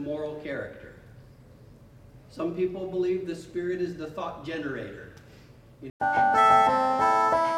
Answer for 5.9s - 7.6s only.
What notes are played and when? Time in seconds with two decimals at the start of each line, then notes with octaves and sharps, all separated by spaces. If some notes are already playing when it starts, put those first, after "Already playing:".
6.01 D4 G5
6.17 G5
6.34 A4 G5
6.37 E5
6.50 G5
6.67 C4 A5
6.99 E4 A4 G5
7.32 E4 E5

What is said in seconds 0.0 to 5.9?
moral character. Some people believe the spirit is the thought generator. You